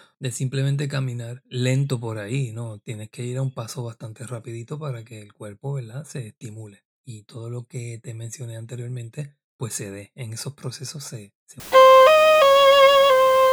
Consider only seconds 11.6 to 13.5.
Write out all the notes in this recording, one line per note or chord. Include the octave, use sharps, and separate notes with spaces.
C5
D#5
C#5
C5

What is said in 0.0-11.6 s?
de simplemente caminar lento por ahí, ¿no? Tienes que ir a un paso bastante rapidito para que el cuerpo, ¿verdad? Se estimule. Y todo lo que te mencioné anteriormente pues se dé, en esos procesos se, se